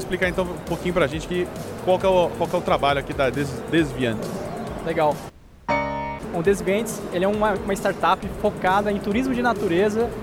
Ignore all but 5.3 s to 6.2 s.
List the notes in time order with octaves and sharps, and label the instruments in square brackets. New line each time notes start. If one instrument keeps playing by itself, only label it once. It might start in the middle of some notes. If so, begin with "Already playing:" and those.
[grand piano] C#2 D5 C#7 [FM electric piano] A#5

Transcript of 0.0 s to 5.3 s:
explicar então um pouquinho para a gente que, qual, que é o, qual que é o trabalho aqui da Des, Desviantes. Legal.